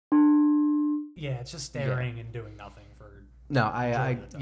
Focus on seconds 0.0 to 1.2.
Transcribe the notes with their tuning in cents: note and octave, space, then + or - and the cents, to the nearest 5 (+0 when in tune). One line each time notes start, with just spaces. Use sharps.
D4 +20 C6 +20